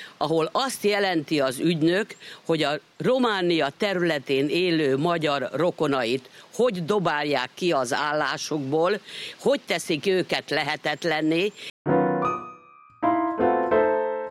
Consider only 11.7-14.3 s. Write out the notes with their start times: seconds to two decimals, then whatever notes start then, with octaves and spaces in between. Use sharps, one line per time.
11.86 D#3 F#3 B3 C#4 F4
12.22 D6 D#6
13.03 D#4 E4 F5 B5 C6
13.38 A3 B3 C4 F4 F#4
13.71 A3 D#4 A4 C5 E5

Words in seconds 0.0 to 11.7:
ahol azt jelenti az ügynök, hogy a Románia területén élő magyar rokonait hogy dobálják ki az állásukból, hogy teszik őket lehetetlenné,